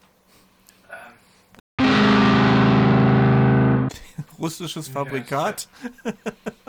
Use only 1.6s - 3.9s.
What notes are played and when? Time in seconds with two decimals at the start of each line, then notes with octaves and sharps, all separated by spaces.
1.80 C3 G#3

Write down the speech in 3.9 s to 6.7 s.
Russisches Fabrikat?